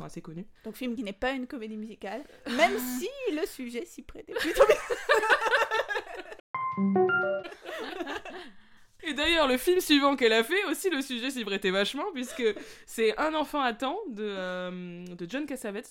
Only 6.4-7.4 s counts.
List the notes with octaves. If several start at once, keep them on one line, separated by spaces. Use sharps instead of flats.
C6
G3
F#4
F6
D5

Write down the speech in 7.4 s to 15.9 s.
Et d'ailleurs, le film suivant qu'elle a fait, aussi le sujet s'y prêtait vachement, puisque c'est Un enfant attend de, euh, de John Cassavetes.